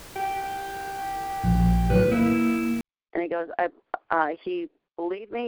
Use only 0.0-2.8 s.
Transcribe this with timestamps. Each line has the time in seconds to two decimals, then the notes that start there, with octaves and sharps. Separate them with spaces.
0.16 G4
1.44 A#1
1.90 A2 D#3 F#3 B4
2.11 A#3 E4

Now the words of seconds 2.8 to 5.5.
And he goes, I, uh, he believed me.